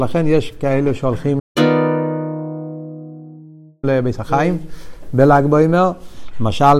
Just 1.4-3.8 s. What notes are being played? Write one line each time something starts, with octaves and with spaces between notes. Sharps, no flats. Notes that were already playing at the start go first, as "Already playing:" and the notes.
D#3 B3 F4 D5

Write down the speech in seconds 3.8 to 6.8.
לביס החיים בל"ג בעומר. למשל,